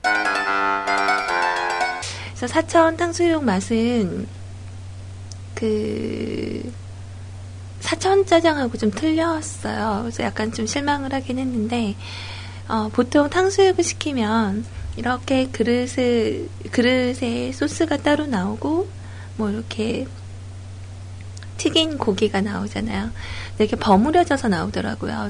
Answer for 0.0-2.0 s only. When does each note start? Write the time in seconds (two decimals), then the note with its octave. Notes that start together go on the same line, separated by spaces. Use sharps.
0.04 G#2 F#5
0.15 G5
0.24 G2 G#5
0.35 A5
0.46 G2
0.87 G2 F5
0.98 G5
1.08 F#5
1.18 G5
1.28 F2 G5
1.42 A5
1.56 G#5
1.70 G5
1.81 F#5